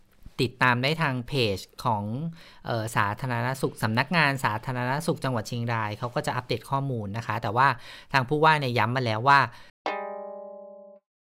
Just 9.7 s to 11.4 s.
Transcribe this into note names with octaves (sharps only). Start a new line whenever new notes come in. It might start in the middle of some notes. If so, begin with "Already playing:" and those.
G3 G#3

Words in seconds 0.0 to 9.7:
ติดตามได้ทางเพจของออสาธารณสุขสำนักงานสาธารณสุขจังหวัดเชียงรายเขาก็จะอัปเดตข้อมูลนะคะ แต่ว่าทางผู้ว่าเนี่ยย้ำมาแล้วว่า